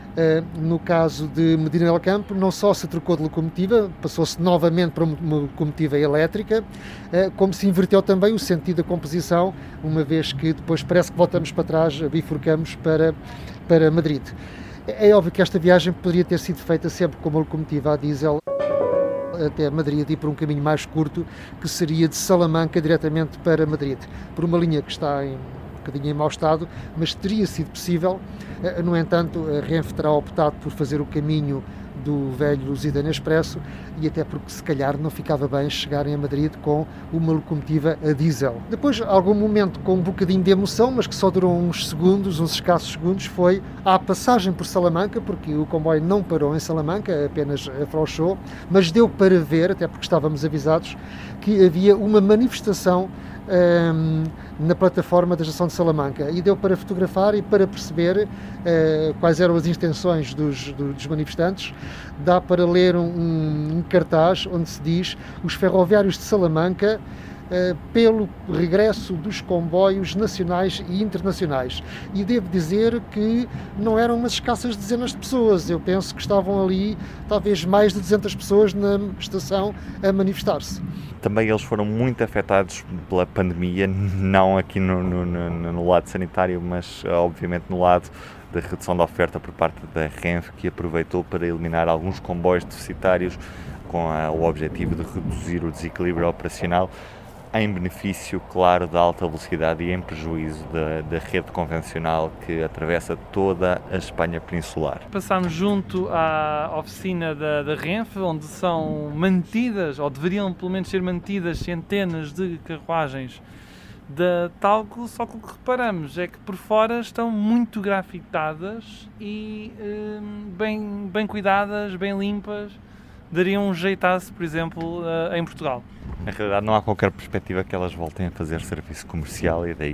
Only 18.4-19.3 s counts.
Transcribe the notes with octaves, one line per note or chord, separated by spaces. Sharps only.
C#5
D5
C#5
B4
C#5